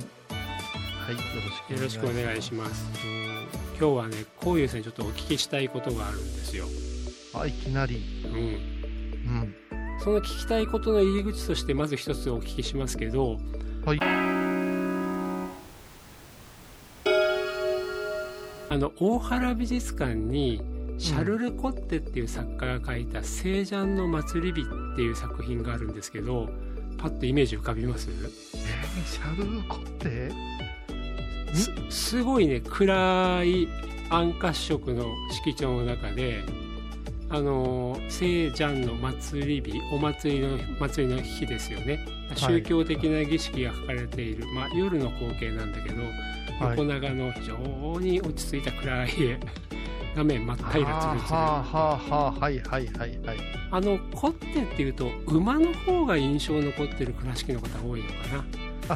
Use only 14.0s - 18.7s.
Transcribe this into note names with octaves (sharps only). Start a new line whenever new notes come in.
F#3 C#4 D#4 E4 E5
F#4 G#4 D#5 F6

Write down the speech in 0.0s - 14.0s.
はいよろしくお願いします。今日はね幸雄さんにちょっとお聞きしたいことがあるんですよ。あいきなり。うん。うん。その聞きたいことの入り口としてまず一つお聞きしますけど、はい。